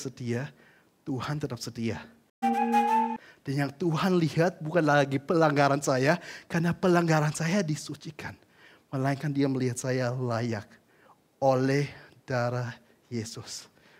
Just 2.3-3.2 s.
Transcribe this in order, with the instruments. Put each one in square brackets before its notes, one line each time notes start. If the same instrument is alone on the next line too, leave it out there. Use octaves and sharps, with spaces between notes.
[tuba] A#3 [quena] G5
[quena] G5
G#5
G#5
A5